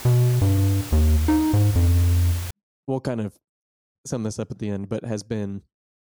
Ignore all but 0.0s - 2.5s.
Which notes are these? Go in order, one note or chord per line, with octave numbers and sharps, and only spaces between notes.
B2
G2
D#2
D#4
G#2
F2